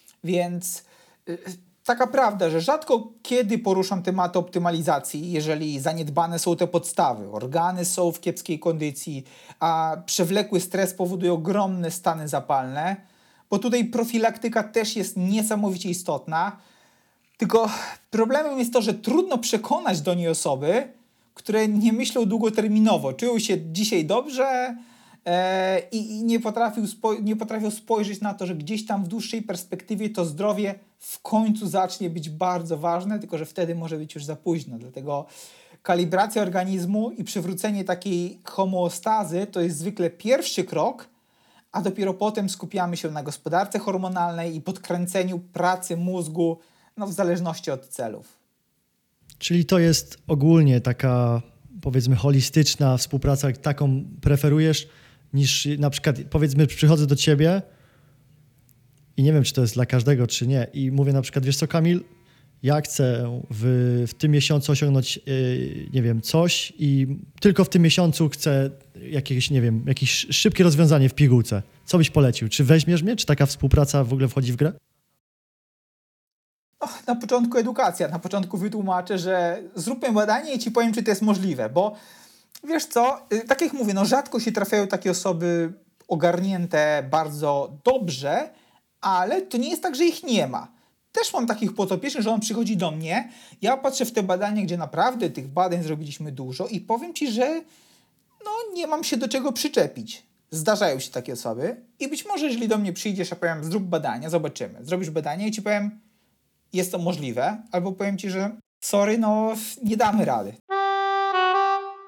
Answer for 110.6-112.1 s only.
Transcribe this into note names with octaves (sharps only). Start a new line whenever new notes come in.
G4
F#4
G4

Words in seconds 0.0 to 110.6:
Więc y, taka prawda, że rzadko kiedy poruszam tematy optymalizacji, jeżeli zaniedbane są te podstawy. Organy są w kiepskiej kondycji, a przewlekły stres powoduje ogromne stany zapalne, bo tutaj profilaktyka też jest niesamowicie istotna. Tylko problemem jest to, że trudno przekonać do niej osoby, które nie myślą długoterminowo, czują się dzisiaj dobrze, e, i, nie, potrafił spo, nie potrafią spojrzeć na to, że gdzieś tam w dłuższej perspektywie to zdrowie w końcu zacznie być bardzo ważne, tylko że wtedy może być już za późno. Dlatego kalibracja organizmu i przywrócenie takiej homeostazy to jest zwykle pierwszy krok, a dopiero potem skupiamy się na gospodarce hormonalnej i podkręceniu pracy mózgu, no w zależności od celów. Czyli to jest ogólnie taka, powiedzmy, holistyczna współpraca, taką preferujesz, niż na przykład, powiedzmy, przychodzę do ciebie i nie wiem, czy to jest dla każdego, czy nie. I mówię na przykład, wiesz co, Kamil, ja chcę w, w tym miesiącu osiągnąć, yy, nie wiem, coś i tylko w tym miesiącu chcę jakieś, nie wiem, jakieś szybkie rozwiązanie w pigułce. Co byś polecił? Czy weźmiesz mnie? Czy taka współpraca w ogóle wchodzi w grę? Och, na początku edukacja. Na początku wytłumaczę, że zróbmy badanie i ci powiem, czy to jest możliwe, bo wiesz co, y, tak jak mówię, no rzadko się trafiają takie osoby ogarnięte bardzo dobrze, ale to nie jest tak, że ich nie ma. Też mam takich potopiecznych, że on przychodzi do mnie, ja patrzę w te badania, gdzie naprawdę tych badań zrobiliśmy dużo i powiem Ci, że no nie mam się do czego przyczepić. Zdarzają się takie osoby i być może jeżeli do mnie przyjdziesz, a powiem zrób badania, zobaczymy. Zrobisz badanie i Ci powiem jest to możliwe, albo powiem Ci, że sorry, no nie damy rady.